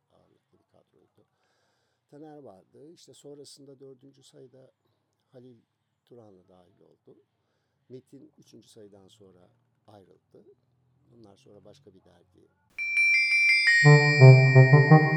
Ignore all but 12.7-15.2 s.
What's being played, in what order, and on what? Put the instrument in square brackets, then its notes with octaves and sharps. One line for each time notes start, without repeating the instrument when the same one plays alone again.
[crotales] D7
D7
C7
D7
C7
A#6
[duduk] D3
C3
C3
D3
D#3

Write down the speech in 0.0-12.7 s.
ağırlıklı bir kadroydu. Taner vardı. İşte sonrasında dördüncü sayıda Halil Turan'la dahil oldu. Metin üçüncü sayıdan sonra ayrıldı. Ondan sonra başka bir dergi